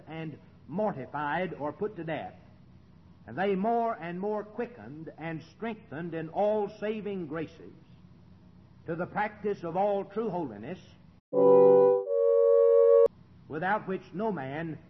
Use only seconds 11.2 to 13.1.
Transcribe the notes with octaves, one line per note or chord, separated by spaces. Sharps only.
C#3 F#3 C#4 G4 B4
A#4 C#5